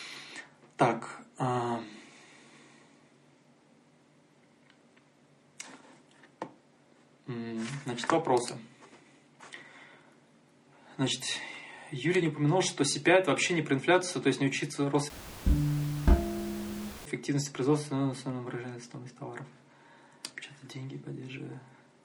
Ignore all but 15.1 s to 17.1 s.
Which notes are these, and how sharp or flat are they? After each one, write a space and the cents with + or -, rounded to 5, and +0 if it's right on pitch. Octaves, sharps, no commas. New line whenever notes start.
D3 +0 D4 +0
G#3 +0 F4 -40